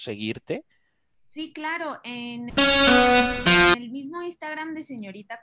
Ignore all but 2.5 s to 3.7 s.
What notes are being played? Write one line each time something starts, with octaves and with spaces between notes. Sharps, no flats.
C#4
B3
F3